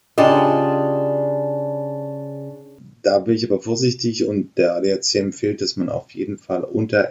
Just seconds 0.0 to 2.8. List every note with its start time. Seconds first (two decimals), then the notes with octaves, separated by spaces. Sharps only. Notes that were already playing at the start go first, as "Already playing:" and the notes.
0.18 C#3 D4 F4 G4 D#5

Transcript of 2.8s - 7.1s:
da bin ich aber vorsichtig und der ADAC empfiehlt, dass man auf jeden Fall unter